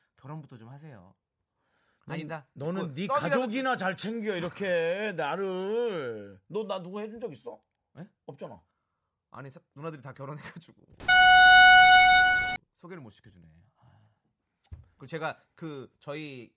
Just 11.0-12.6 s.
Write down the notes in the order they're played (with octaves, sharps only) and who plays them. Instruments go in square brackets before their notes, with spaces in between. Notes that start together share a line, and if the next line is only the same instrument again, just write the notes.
[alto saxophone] F#5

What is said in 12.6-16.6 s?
소개를 못 시켜주네. 아. 그 제가 그 저희